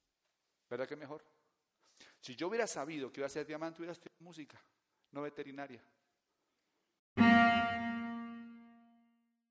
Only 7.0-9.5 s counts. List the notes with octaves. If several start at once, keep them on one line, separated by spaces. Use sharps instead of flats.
A#3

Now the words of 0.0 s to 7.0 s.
¿Verdad que mejor? Si yo hubiera sabido que iba a ser diamante, hubiera estudiado música, no veterinaria.